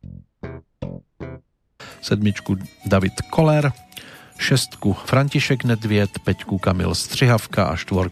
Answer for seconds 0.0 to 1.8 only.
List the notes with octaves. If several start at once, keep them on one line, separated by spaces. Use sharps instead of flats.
F1
E2 C3
F1
E2 C3